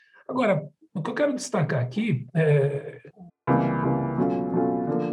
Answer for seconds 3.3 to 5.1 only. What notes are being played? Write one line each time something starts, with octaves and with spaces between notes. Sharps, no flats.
C#2 C3 E3 G3 A#3
C#2 C3 E3 G3 A#3
B2 F#3 A3 C#4 F4
B2 F#3 A3 C#4 F4
D3 F3 A#3